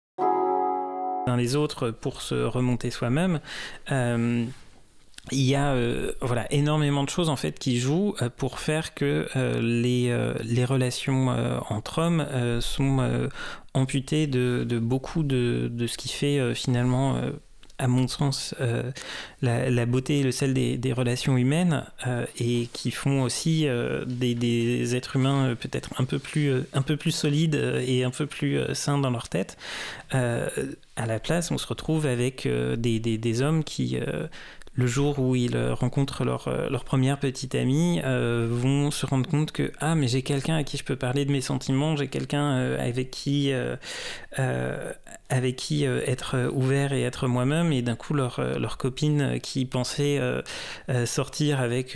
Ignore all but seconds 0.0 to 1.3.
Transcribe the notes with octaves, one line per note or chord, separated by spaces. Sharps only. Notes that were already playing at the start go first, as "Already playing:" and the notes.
F#3 C#4 E4 G#4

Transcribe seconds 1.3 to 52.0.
uns les autres pour se remonter soi-même. il y a voilà énormément de choses en fait qui jouent pour faire que les, relations entre hommes sont amputées de, beaucoup de, ce qui fait finalement à mon sens, euh, la, beauté et le sel des, relations humaines euh, et qui font aussi euh, des, êtres humains peut-être un, peu plus, un peu plus solides et un peu plus sains dans leur tête. à la place, on se retrouve avec des, hommes qui le jour où ils rencontrent leur, leur première petite amie, vont se rendre compte que ah mais j'ai quelqu'un à qui je peux parler de mes sentiments, j'ai quelqu'un avec qui avec qui être ouvert et être moi-même et d'un coup leur, leur copine qui pensait sortir avec